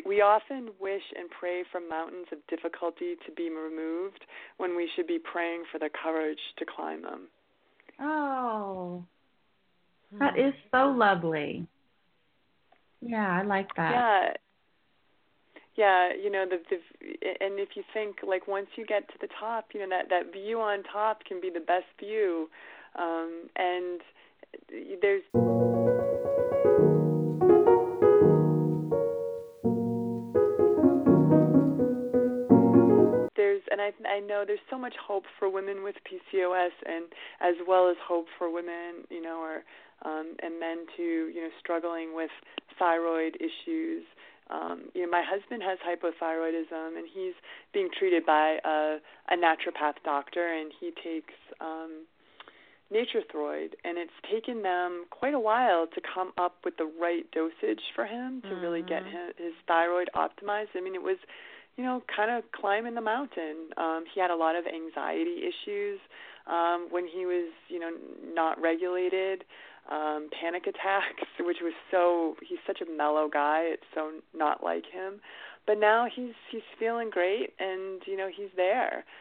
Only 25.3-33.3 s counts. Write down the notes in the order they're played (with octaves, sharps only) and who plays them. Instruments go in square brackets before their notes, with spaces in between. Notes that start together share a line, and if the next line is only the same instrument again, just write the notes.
[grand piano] A#2 F#3 A#3 B4
C#5
B4
C#5
B4
C#5
B4
C#5
B4
C#5
G#4 B4
D#3 F#3 A#3
F#4
F4 G#4
F#4 A#4
G#4 B4
D#3 F#3 A#3
A#4 C#5
A#2 F#3 A#3
G#4 B4
F4 G#4
D#4
C#4 F4
D#3 F#3 A#3 C#4 F4
B3 D#4
C#4
B3
B3
A#2 F#3 A#3 C#4
C#4 F4
G#4
D#4 F#4
B4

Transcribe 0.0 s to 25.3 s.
we often wish and pray for mountains of difficulty to be removed when we should be praying for the courage to climb them. Oh, that is so lovely. Yeah, I like that. Yeah. Yeah, you know the the and if you think like once you get to the top, you know that that view on top can be the best view. Um and there's